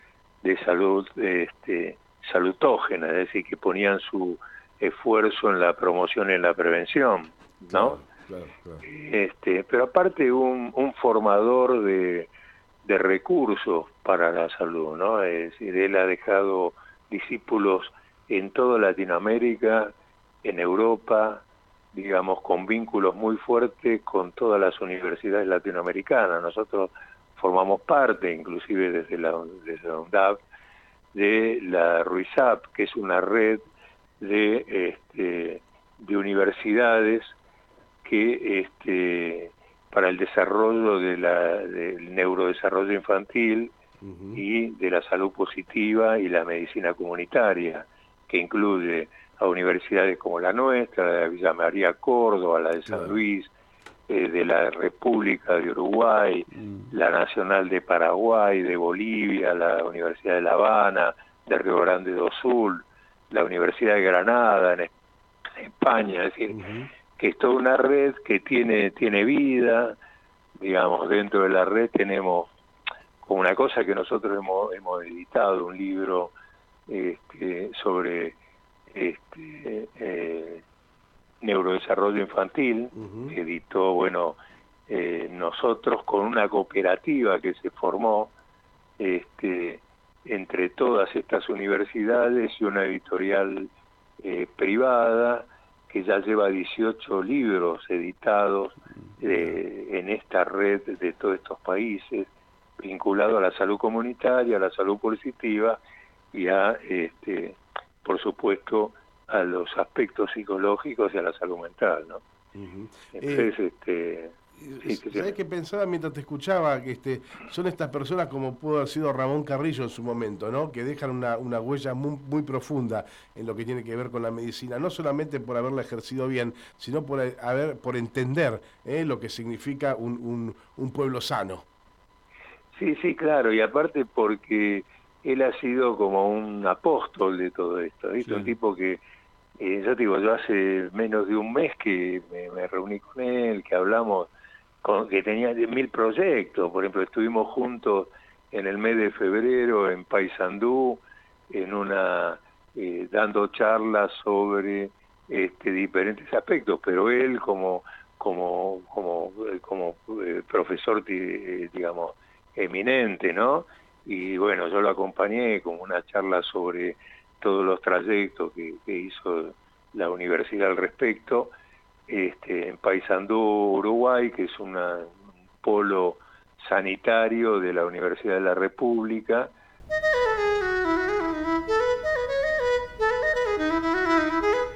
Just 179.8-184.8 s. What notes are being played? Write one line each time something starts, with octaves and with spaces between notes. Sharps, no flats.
D#5
D#5
B4
A4
G#4
F#4
E4
F#4
G#4
E4
D#4
E4
A4
B4
D#5
B4
C#5
D#5
B4
A4
B4
D#5
B4
G#4
D#4
E4
E4
F#4
E4
D#4
E4
G#4
B4